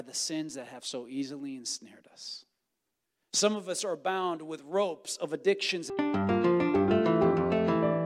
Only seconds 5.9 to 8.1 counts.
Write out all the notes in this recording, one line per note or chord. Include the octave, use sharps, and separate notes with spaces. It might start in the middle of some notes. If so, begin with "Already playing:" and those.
Already playing: G4
D4
G2
A#3 F4
F3
D4 F4
G2 G4
A3 F4
E3
F2 G4
F2
A3
E3
D5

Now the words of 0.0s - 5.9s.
the sins that have so easily ensnared us. Some of us are bound with ropes of addictions